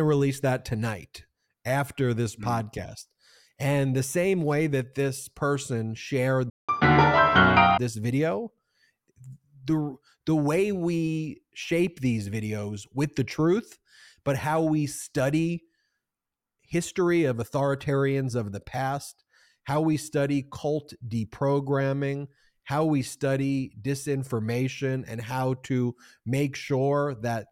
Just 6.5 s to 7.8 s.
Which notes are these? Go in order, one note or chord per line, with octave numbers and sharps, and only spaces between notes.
D6
D#2 D3 F#4 B6
A#4 D5 A5
E5 B5 C6 E6 G6
B1 F#2 C#6 F6 F#6 G7
F5 G5 A#5 D#6 D7